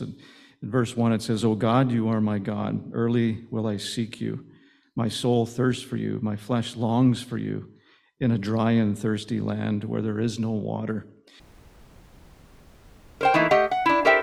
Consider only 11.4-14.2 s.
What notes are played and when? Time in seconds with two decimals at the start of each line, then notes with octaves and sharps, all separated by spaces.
13.21 A#4 C5 G5
13.34 E3 A3 A#3 D#4 E4
13.51 A3 G4 D#5 F#5
13.71 F#5
13.86 D4 E4
14.05 G4 A4 A#4 C5 E5 G5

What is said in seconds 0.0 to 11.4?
And, in verse 1, it says, O God, you are my God. Early will I seek you. My soul thirsts for you. My flesh longs for you in a dry and thirsty land where there is no water.